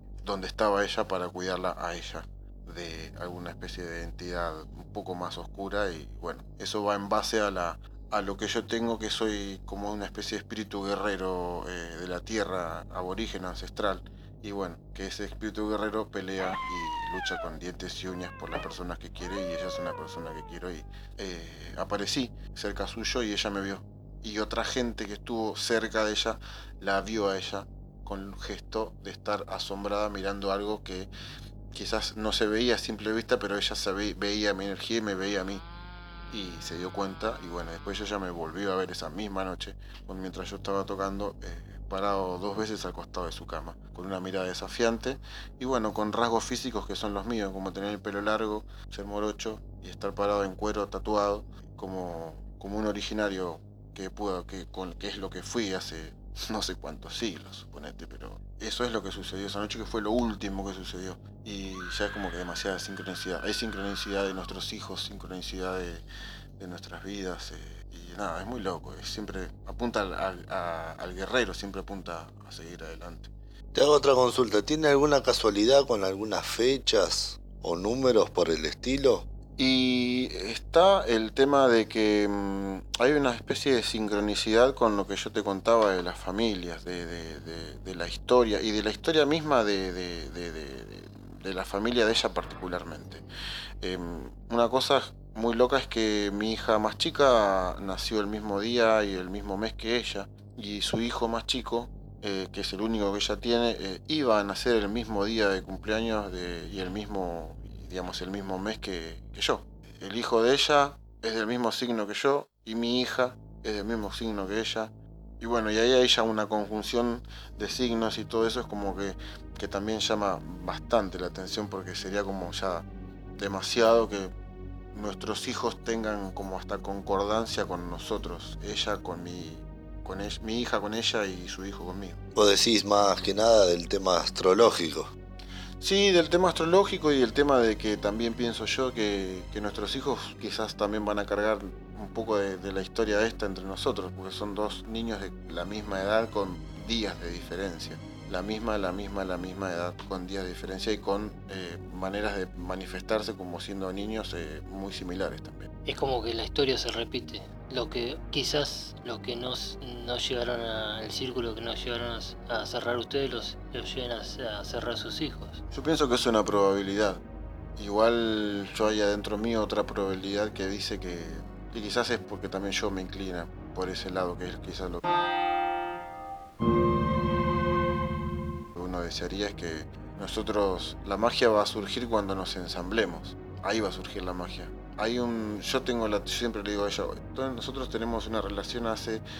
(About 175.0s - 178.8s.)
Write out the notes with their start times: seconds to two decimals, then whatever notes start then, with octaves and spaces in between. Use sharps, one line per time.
175.04 F3 D#4 G4
176.60 E1 D2 A#2 F3 C5 C6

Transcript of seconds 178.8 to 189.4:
que uno desearía, es que nosotros, la magia va a surgir cuando nos ensamblemos. Ahí va a surgir la magia. Hay un, yo tengo la, siempre le digo a ella, nosotros tenemos una relación hace